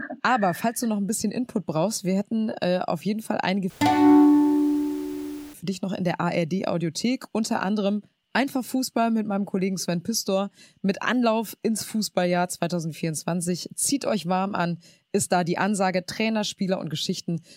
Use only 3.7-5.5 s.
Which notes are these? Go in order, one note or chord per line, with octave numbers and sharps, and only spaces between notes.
D4 F#4